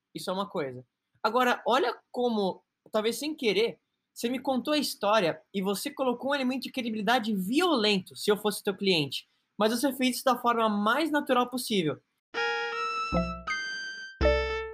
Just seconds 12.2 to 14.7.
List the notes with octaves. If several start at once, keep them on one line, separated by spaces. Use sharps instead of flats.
A#4 G#5
E6
B1 F3 E5
D#6 G6 C7
C2 A4 D5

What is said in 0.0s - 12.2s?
Isso é uma coisa. Agora, olha como talvez sem querer, você me contou a história e você colocou um elemento de credibilidade violento, se eu fosse teu cliente. Mas você fez isso da forma mais natural possível.